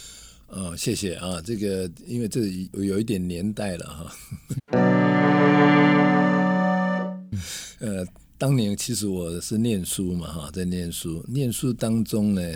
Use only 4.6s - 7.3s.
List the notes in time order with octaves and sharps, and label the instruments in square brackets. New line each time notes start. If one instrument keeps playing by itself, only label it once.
[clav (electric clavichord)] B2 [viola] D3 [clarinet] F#3 [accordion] B3 D5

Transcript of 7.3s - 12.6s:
呃。当年其实我是念书嘛，哈，在念书。念书当中呢，